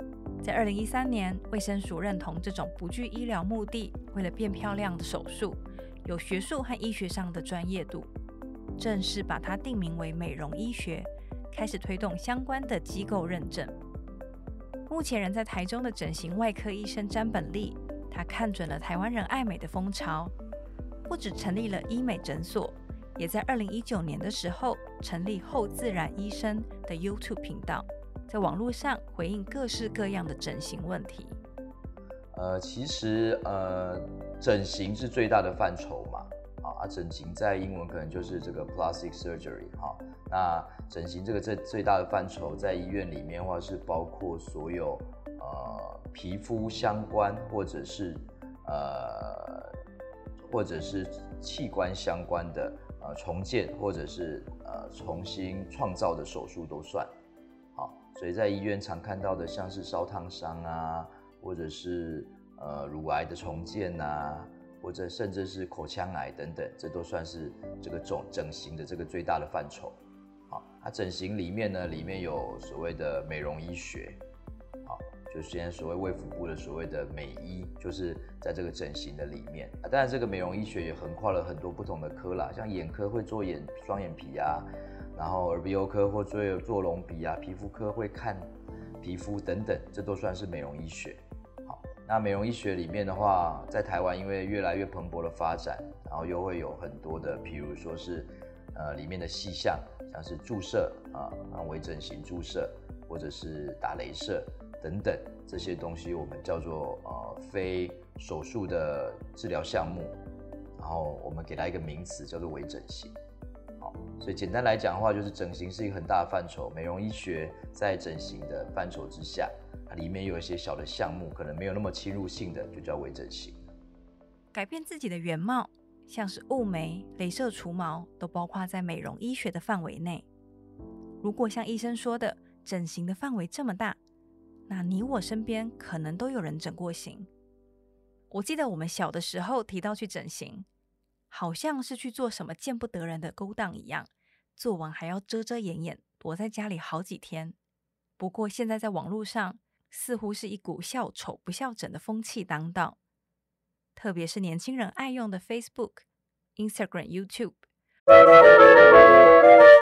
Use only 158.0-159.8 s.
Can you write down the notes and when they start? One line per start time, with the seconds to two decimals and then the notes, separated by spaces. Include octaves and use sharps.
158.08 E3 C#5 E5
158.25 E3 C#5 E5
158.42 F2 A#4 D5
158.58 E3 A4 C#5
158.74 F2 A#4 D5
158.91 E3 C#5 E5
159.08 F2
159.25 E3
159.41 E3 D5 F5
159.58 A#4 D5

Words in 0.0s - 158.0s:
在二零一三年，卫生署认同这种不具医疗目的、为了变漂亮的手术，有学术和医学上的专业度。正式把它定名为美容医学，开始推动相关的机构认证。目前人在台中的整形外科医生詹本利，他看准了台湾人爱美的风潮，不止成立了医美诊所，也在二零一九年的时候成立后自然医生的 YouTube 频道，在网络上回应各式各样的整形问题。呃，其实呃，整形是最大的范畴嘛。啊，整形在英文可能就是这个 plastic surgery 哈。那整形这个最最大的范畴，在医院里面的话是包括所有呃皮肤相关或者是呃或者是器官相关的呃重建或者是呃重新创造的手术都算。好，所以在医院常看到的像是烧烫伤啊，或者是呃乳癌的重建啊。或者甚至是口腔癌等等，这都算是这个整整形的这个最大的范畴。好，它整形里面呢，里面有所谓的美容医学，好，就是现在所谓卫福部的所谓的美医，就是在这个整形的里面啊。当然，这个美容医学也横跨了很多不同的科啦，像眼科会做眼双眼皮啊，然后耳鼻喉科会做做隆鼻啊，皮肤科会看皮肤等等，这都算是美容医学。那美容医学里面的话，在台湾因为越来越蓬勃的发展，然后又会有很多的，譬如说是，呃，里面的细项，像是注射啊，微整形注射，或者是打镭射等等这些东西，我们叫做呃非手术的治疗项目，然后我们给它一个名词叫做微整形。好，所以简单来讲的话，就是整形是一个很大的范畴，美容医学在整形的范畴之下。里面有一些小的项目，可能没有那么侵入性的，就叫微整形。改变自己的原貌，像是雾眉、镭射除毛，都包括在美容医学的范围内。如果像医生说的，整形的范围这么大，那你我身边可能都有人整过形。我记得我们小的时候提到去整形，好像是去做什么见不得人的勾当一样，做完还要遮遮掩掩，躲在家里好几天。不过现在在网络上，似乎是一股笑丑不笑整的风气当道。特别是年轻人爱用的 Facebook、Instagram、YouTube，